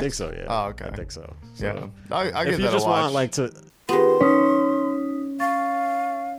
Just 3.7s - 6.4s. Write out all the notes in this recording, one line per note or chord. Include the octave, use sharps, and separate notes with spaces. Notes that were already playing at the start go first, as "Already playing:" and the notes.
D#3 B3 F4 G4 G#4 C6
C#4 D#4 D#6 B6
F5 C#6 A6